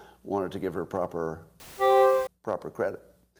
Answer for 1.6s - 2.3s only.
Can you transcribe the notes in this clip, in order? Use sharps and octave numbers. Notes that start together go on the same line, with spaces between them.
G4 C5